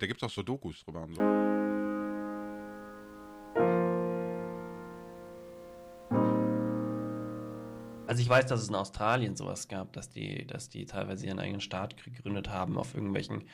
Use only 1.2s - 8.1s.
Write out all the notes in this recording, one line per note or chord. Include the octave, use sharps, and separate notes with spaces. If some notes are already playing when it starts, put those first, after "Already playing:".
Already playing: G#3 C4 D#4
F3 A#3 F4 A#4
A#2 G3 C4 D#4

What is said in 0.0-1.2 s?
Da gibt's auch so Dokus drüber und so.